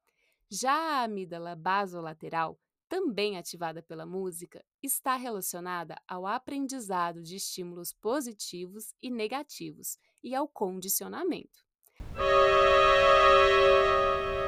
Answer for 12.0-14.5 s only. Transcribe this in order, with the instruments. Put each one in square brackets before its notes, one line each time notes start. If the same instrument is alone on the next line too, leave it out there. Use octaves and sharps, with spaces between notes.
[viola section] G4 C#5 D#5 E5